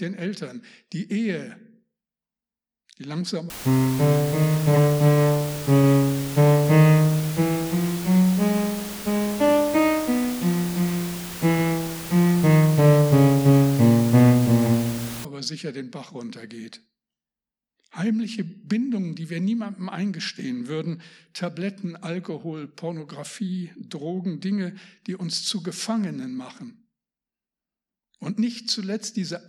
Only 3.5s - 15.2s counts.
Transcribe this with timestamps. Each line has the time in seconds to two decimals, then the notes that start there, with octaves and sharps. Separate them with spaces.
3.66 C3
4.00 D3
4.33 D#3
4.67 D3
5.01 D3
5.68 C#3
6.36 D3
6.69 D#3
7.37 E3
7.70 F3
8.05 F#3
8.38 G#3
9.06 G#3
9.40 D4
9.74 D#4
10.08 B3
10.42 F3
10.75 F3
11.42 E3
12.11 F3
12.43 D#3
12.78 D3
13.12 C#3
13.45 C#3
13.79 A#2
14.14 B2
14.46 A#2